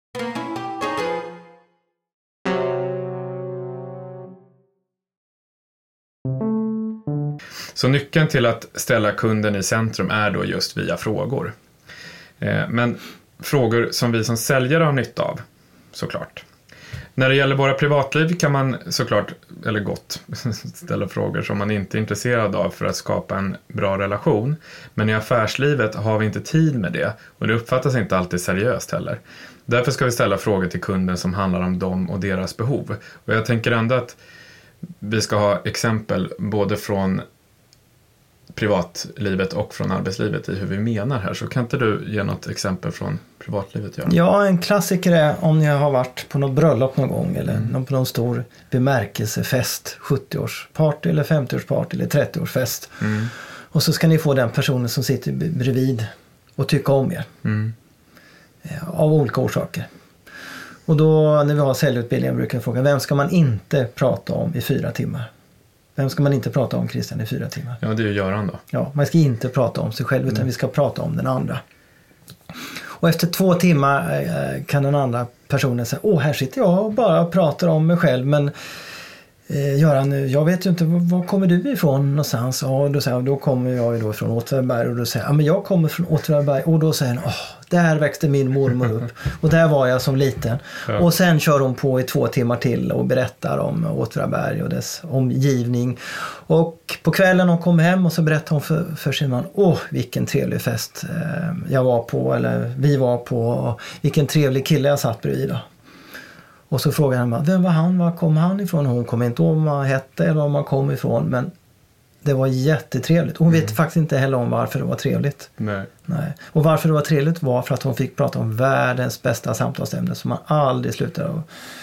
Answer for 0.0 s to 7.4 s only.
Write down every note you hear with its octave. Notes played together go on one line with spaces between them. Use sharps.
A#3 B3
C#4 E4
G4
D#4 G#4 C#5
F3 G#4 B4
C3 F#3
C3
A3
D3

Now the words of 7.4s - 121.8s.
Så nyckeln till att ställa kunden i centrum är då just via frågor. Eh, men frågor som vi som säljare har nytta av, såklart. När det gäller våra privatliv kan man såklart, eller gott, ställa frågor som man inte är intresserad av för att skapa en bra relation. Men i affärslivet har vi inte tid med det och det uppfattas inte alltid seriöst heller. Därför ska vi ställa frågor till kunden som handlar om dem och deras behov. Och jag tänker ändå att vi ska ha exempel både från privatlivet och från arbetslivet i hur vi menar här. Så kan inte du ge något exempel från privatlivet? Göran? Ja, en klassiker är om ni har varit på något bröllop någon gång eller mm. på någon stor bemärkelsefest, 70-årsparty eller 50-årsparty eller 30-årsfest. Mm. Och så ska ni få den personen som sitter bredvid och tycka om er. Mm. Eh, av olika orsaker. Och då när vi har säljutbildningen brukar jag fråga, vem ska man inte prata om i fyra timmar? Vem ska man inte prata om Christian i fyra timmar? Ja, det är ju Göran då. Ja, man ska inte prata om sig själv utan mm. vi ska prata om den andra. Och efter två timmar eh, kan den andra personen säga, åh här sitter jag och bara pratar om mig själv men eh, Göran, jag vet ju inte, var kommer du ifrån någonstans? Ja, då, säger, då kommer jag ju då från Åtvidaberg och då säger men jag kommer från Åtvidaberg och då säger han, åh, där växte min mormor upp och där var jag som liten. Ja. Och sen kör hon på i två timmar till och berättar om Åtvidaberg och dess omgivning. Och på kvällen hon kom hem och så berättar hon för, för sin man, åh vilken trevlig fest eh, jag var på eller vi var på vilken trevlig kille jag satt bredvid. Då. Och så frågar han, vem var han, var kom han ifrån? Hon kommer inte ihåg vad han hette eller var man kom ifrån men det var jättetrevligt. Hon mm. vet faktiskt inte heller om varför det var trevligt. Nej. Nej. Och varför det var trevligt var för att hon fick prata om världens bästa samtalsämne som man aldrig slutar att